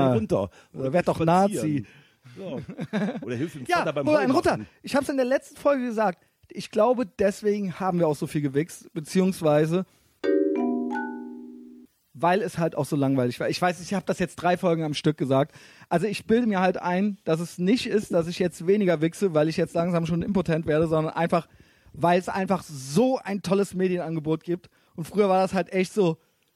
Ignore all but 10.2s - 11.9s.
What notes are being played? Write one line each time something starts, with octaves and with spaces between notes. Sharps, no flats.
D4 D#4 F#4 G4 A#4 C#5
B3 F5 F#5
G#5 A5 F#6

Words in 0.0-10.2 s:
mal runter. Oder werd doch. Nazi. So. Oder hilf dem Ja, beim oder ein runter. Ich habe es in der letzten Folge gesagt. Ich glaube, deswegen haben wir auch so viel gewichst, beziehungsweise